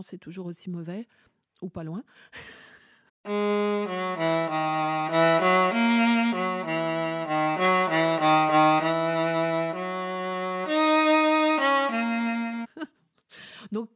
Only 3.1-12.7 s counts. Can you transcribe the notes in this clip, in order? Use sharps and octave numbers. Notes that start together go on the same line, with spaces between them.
G#3
F#3
E3
D#3
E3
F#3
A#3
F#3
E3
D#3
F#3
E3
D#3
D#3
E3
F#3
D#4
C#4
A#3